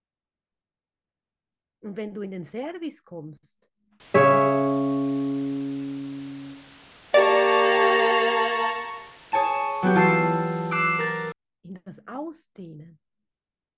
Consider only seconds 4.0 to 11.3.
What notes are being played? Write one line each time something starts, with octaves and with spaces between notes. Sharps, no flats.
C#3 C#5 E5
A#3 G4 D5 A5 A#5 C#6
G#4 C#5 G#5 A5 E7
F#3 B3 F#4 G4
E3 F4 A5 E6 C7
D6 E6 F#6 C7 E7
A#4 A6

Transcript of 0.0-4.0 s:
Und wenn du in den Service kommst,